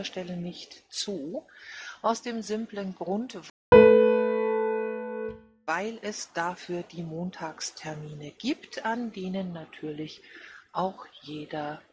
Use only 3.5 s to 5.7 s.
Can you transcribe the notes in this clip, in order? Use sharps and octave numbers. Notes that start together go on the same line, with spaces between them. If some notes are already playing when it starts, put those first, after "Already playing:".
A3 B4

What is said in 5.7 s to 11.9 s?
weil es dafür die Montagstermine gibt, an denen natürlich auch jeder